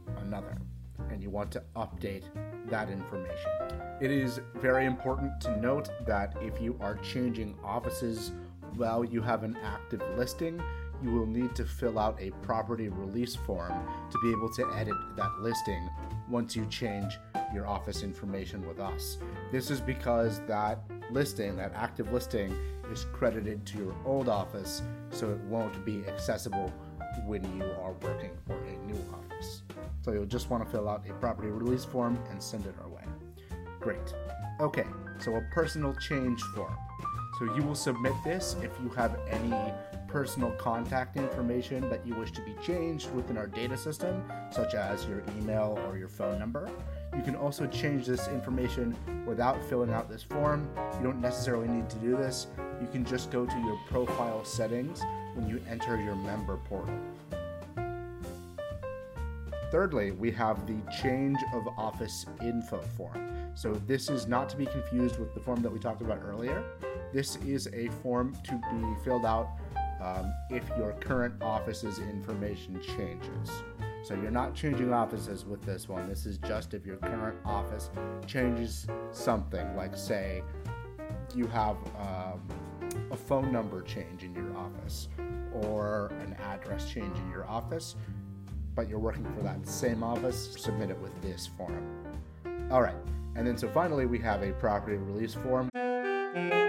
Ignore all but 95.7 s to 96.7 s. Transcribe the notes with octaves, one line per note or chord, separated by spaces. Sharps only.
B3
G4
F3
G#4